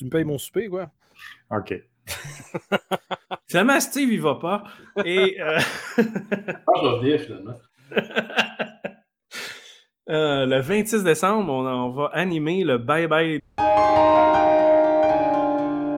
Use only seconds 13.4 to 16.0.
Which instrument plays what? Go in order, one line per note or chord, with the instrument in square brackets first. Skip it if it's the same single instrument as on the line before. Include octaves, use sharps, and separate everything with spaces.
[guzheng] D#4 [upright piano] G#5
[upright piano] C6
[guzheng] G4
[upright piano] A#5
[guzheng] G#3
[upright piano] F5
[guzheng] D#4 [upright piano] G5
[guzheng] G#3
G4
[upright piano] G5
[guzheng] D3 [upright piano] G#5
[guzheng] F4
D3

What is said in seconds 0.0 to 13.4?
me payes mon souper, quoi? OK. Finalement, Steve, il va pas. Et euh, Je que je vais venir finalement. euh, le 26 décembre, on, on va animer le Bye Bye